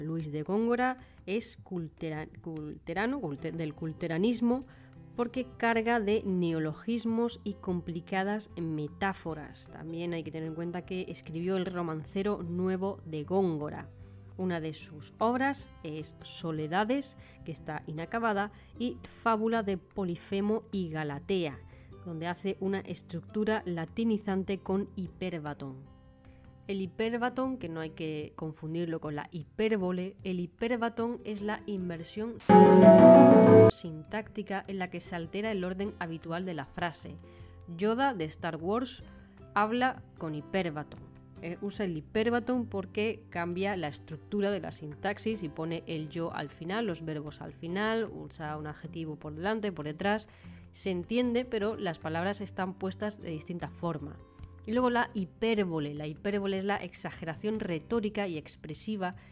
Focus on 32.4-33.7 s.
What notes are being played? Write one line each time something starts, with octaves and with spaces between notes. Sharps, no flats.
F#3 G#4
F#3
F#3 E4
B2 E4
B2 C#4
F#3 A3
A2 A3